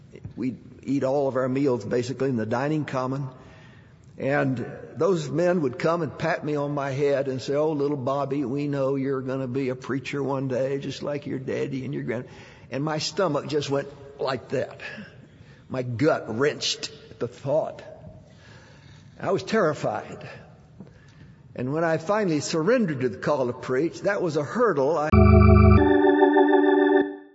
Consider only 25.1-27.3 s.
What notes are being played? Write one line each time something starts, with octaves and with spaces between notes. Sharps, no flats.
D#2 G#2 G#3 F#4 E5 D6
D4 F#4 G4 A5